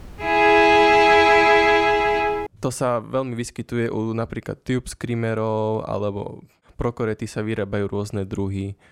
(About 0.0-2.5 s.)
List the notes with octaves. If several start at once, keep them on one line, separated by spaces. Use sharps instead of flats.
E4 G#4